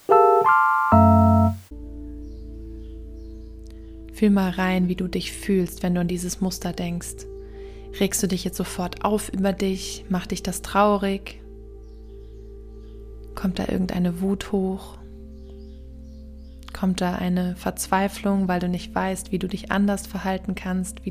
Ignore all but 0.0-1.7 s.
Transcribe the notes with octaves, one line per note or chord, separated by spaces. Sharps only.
G4 G#4 A#4 F5 A5 E6
A5 C6 D6 F6
F#2 A3 E5 F5 A#5 E6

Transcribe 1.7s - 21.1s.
Fühl mal rein, wie du dich fühlst, wenn du an dieses Muster denkst. Regst du dich jetzt sofort auf über dich? Macht dich das traurig? Kommt da irgendeine Wut hoch? kommt da eine Verzweiflung, weil du nicht weißt, wie du dich anders verhalten kannst, wie